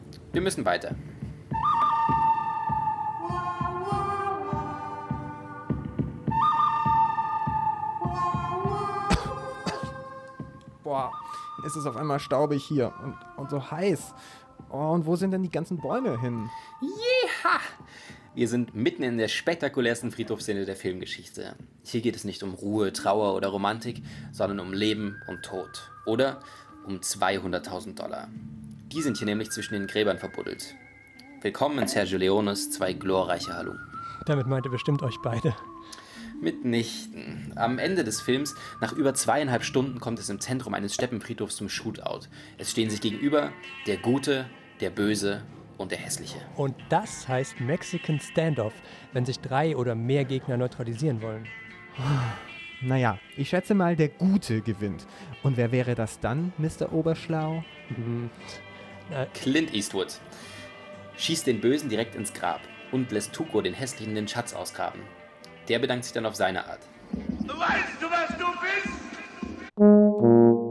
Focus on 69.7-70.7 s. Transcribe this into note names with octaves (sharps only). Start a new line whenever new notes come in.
G#3
A#2